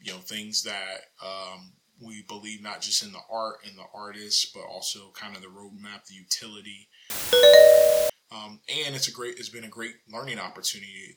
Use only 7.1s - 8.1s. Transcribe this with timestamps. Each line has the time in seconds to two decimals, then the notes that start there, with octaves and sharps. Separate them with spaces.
7.33 B4
7.43 D5
7.53 D#5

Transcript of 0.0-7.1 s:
you know, things that um, we believe not just in the art and the artists, but also kind of the roadmap, the utility.